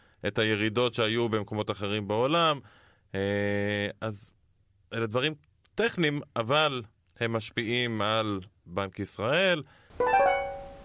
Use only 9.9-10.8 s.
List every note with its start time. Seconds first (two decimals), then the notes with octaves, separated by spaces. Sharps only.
10.00 B4
10.07 A5
10.13 G5
10.19 C#5
10.26 F#5